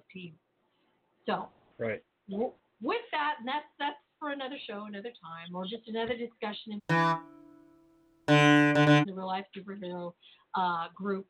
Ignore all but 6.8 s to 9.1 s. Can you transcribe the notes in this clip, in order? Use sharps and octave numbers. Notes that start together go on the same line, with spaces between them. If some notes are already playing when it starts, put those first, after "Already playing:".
E3
D3
D3
D3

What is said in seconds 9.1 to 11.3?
the real life superhero uh, group.